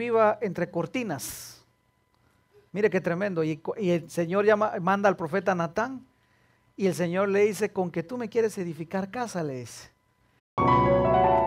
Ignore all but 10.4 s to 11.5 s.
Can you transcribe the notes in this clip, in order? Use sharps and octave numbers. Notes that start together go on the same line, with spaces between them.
C#2 B2 F#3 B3 C#6
B5
C#5
E5
F#5
A5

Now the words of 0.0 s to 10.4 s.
viva entre cortinas? Mire qué tremendo. Y, el Señor llama, manda al profeta Natán y el Señor le dice, con que tú me quieres edificar casa, le dice.